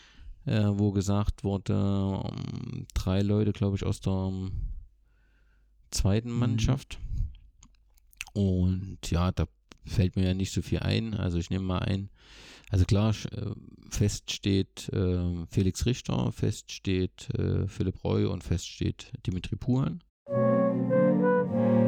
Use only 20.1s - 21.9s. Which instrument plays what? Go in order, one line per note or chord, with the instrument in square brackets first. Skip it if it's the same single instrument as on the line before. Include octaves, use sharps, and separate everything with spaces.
[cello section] B2 F#3 A3 C4 [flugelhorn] C#5
[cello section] D3 F#3 A#3 [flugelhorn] C5
[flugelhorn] B4
[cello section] A#2 G3 A#3 C#4 [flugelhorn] C5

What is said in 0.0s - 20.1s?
ja. äh, wo gesagt wurde, ähm, drei Leute, glaube ich, aus der zweiten Mhm. Mannschaft. Und ja, da fällt mir ja nicht so viel ein. Also ich nehme mal ein. Also klar, äh, fest steht äh, Felix Richter, fest steht äh, Philipp Reu und fest steht Dimitri Puhan.